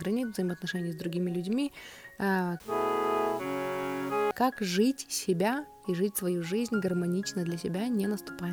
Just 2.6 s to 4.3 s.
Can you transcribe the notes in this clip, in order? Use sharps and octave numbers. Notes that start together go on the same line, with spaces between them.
B2 A3 E4 G#4
C#3 F#3 C#4
G#3 C#4 G#4